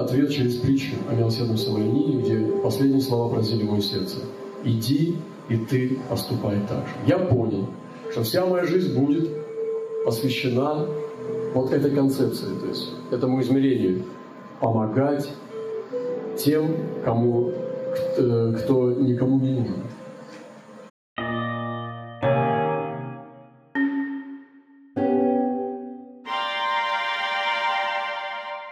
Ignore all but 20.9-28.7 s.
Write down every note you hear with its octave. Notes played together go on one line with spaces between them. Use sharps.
A#2 D5 D#5
C3 D#3 A#3 C#4 G#4 C#5
C#4
B3 C#4 G4
D5 F5 G5 A#5 C6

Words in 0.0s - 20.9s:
ответ через притчу о милосердном Самарянине, где последние слова поразили мое сердце. «Иди, и ты поступай так же». Я понял, что вся моя жизнь будет посвящена вот этой концепции, то есть этому измерению. Помогать тем, кому, кто никому не нужен.